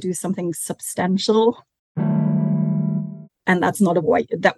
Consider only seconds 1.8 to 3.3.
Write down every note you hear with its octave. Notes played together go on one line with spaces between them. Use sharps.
D#3 F#3 G3 A3 E4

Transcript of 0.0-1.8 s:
do something substantial